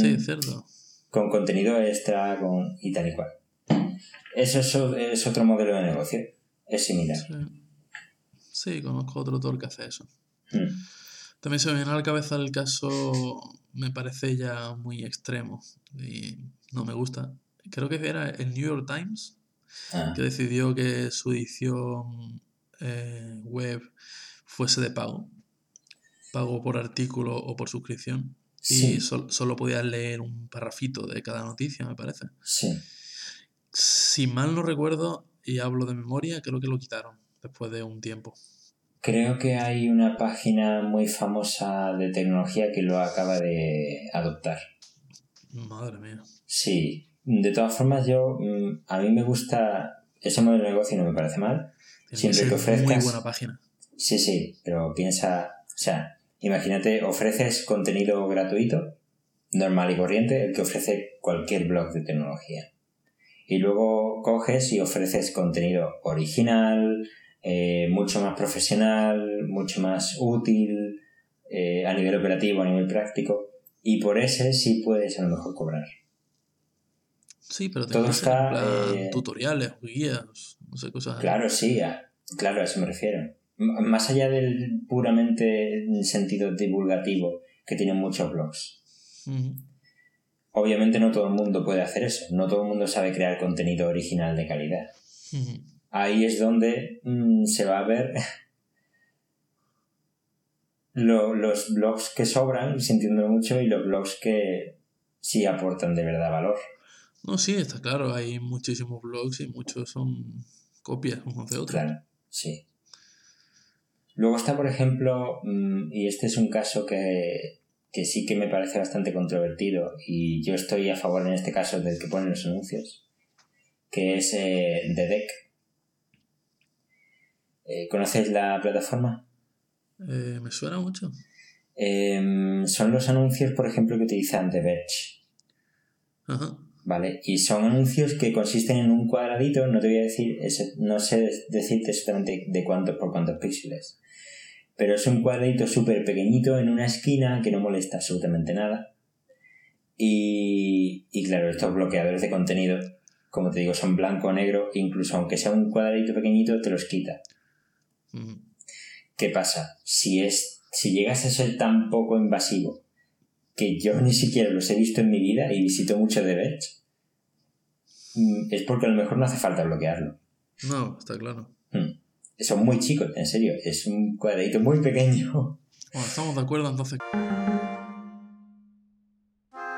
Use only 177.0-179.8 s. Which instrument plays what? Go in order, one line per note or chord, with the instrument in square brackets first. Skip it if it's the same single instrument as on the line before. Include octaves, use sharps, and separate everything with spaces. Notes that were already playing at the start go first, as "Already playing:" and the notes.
Already playing: [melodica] F4 A#4 D5 F5
[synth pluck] G#3
G3
G#3
[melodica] C4 F4 G#4 C5